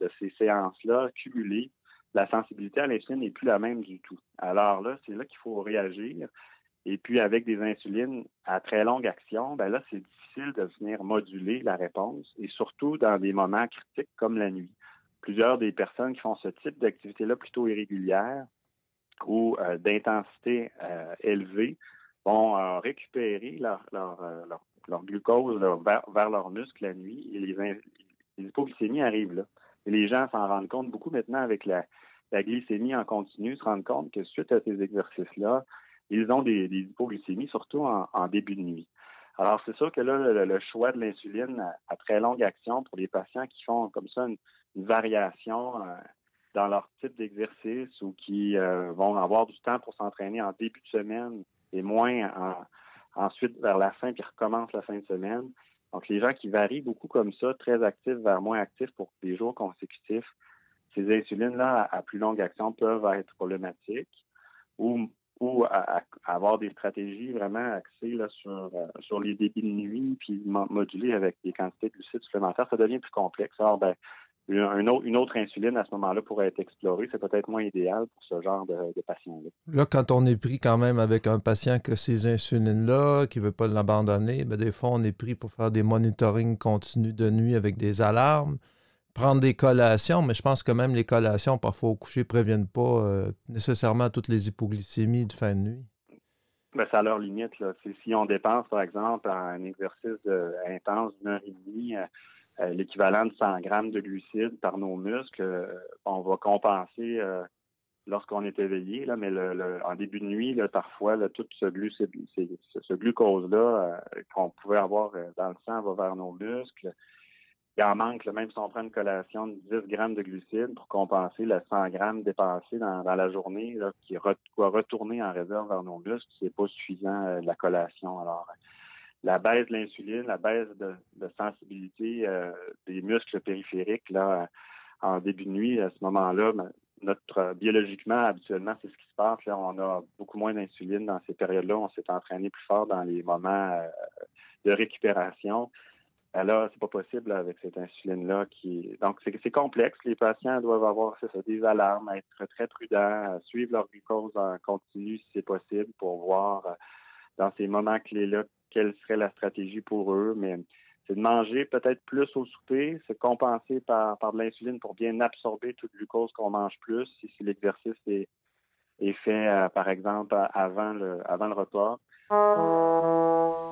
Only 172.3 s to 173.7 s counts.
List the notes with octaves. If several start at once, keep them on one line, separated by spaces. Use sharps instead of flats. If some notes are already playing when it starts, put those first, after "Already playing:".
Already playing: G#3
E3
E3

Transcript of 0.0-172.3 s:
ces séances-là, cumulées, la sensibilité à l'insuline n'est plus la même du tout. Alors là, c'est là qu'il faut réagir. Et puis avec des insulines à très longue action, ben là, c'est difficile de venir moduler la réponse, et surtout dans des moments critiques comme la nuit. Plusieurs des personnes qui font ce type d'activité-là plutôt irrégulière ou euh, d'intensité élevée vont euh, récupérer leur, leur, euh, leur, glucose vers, leurs muscles la nuit et les, les hypoglycémies arrivent là. Et les gens s'en rendent compte beaucoup maintenant avec la, la glycémie en continu, se rendent compte que suite à ces exercices-là, ils ont des, des hypoglycémies, surtout en, en, début de nuit. Alors, c'est sûr que là, le, choix de l'insuline à, très longue action pour les patients qui font comme ça une, variation euh, dans leur type d'exercice ou qui vont avoir du temps pour s'entraîner en début de semaine et moins ensuite vers la fin, puis recommence la fin de semaine. Donc, les gens qui varient beaucoup comme ça, très actifs vers moins actifs pour des jours consécutifs, ces insulines-là à, plus longue action peuvent être problématiques ou, ou avoir des stratégies vraiment axées là, sur, euh, sur les débits de nuit, puis modulées avec des quantités de glucides supplémentaires. Ça devient plus complexe. Alors, ben, une autre insuline à ce moment-là pourrait être explorée. C'est peut-être moins idéal pour ce genre de, de patient-là. Là, quand on est pris quand même avec un patient que ces insulines-là, qui ne veut pas l'abandonner, ben des fois, on est pris pour faire des monitorings continus de nuit avec des alarmes, prendre des collations, mais je pense que même les collations, parfois au coucher, ne préviennent pas euh, nécessairement toutes les hypoglycémies de fin de nuit. Ben, ça a leur limite. Là. Si on dépense, par exemple, un exercice intense d'une heure et demie, euh, euh, l'équivalent de 100 grammes de glucides par nos muscles, euh, on va compenser euh, lorsqu'on est éveillé, là, mais le, en début de nuit, là, parfois, là, tout ce, glucide, ce, glucose-là qu'on pouvait avoir dans le sang va vers nos muscles. Il en manque, même si on prend une collation de 10 grammes de glucides pour compenser les 100 grammes dépensés dans, la journée, là, qui doit retourner en réserve vers nos muscles, c'est pas suffisant la collation. Alors, la baisse de l'insuline, la baisse de, sensibilité euh, des muscles périphériques là en début de nuit, à ce moment-là, ben, notre biologiquement, habituellement, c'est ce qui se passe. Là, on a beaucoup moins d'insuline dans ces périodes-là. On s'est entraîné plus fort dans les moments euh, de récupération. Là, c'est pas possible avec cette insuline-là qui. Donc, c'est complexe. Les patients doivent avoir ça, des alarmes, être très prudents, suivre leur glucose en continu si c'est possible pour voir euh, dans ces moments clés-là quelle serait la stratégie pour eux, mais c'est de manger peut-être plus au souper, c'est compenser par, par de l'insuline pour bien absorber tout le glucose qu'on mange plus si, l'exercice est, est fait, euh, par exemple, avant le, avant le repas.